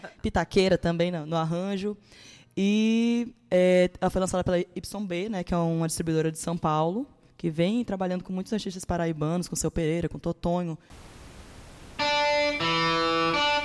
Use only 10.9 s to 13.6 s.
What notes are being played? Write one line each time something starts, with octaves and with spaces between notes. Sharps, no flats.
D4
E3
D4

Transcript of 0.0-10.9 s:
pitaqueira também no, no arranjo. E é, ela foi lançada pela YB, né, que é uma distribuidora de São Paulo, que vem trabalhando com muitos artistas paraibanos, com seu Pereira, com Totonho.